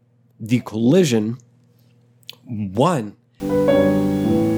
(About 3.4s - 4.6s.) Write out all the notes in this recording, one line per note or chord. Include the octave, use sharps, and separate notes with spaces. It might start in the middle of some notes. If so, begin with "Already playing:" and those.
Already playing: D3 G3 B3
B4
F#2 D3 G3 B3 C#5
A2 E3 B3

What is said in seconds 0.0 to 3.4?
the collision one,